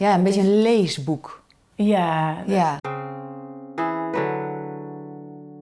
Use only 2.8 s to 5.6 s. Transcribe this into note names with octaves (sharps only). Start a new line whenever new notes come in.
C#3 C4
E3 E4 G#4
D3 F#3 B4